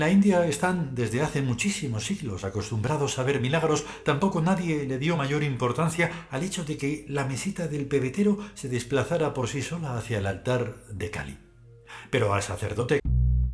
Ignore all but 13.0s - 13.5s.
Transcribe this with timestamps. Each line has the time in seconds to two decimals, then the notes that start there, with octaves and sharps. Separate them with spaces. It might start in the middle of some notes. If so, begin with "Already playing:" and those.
13.05 B1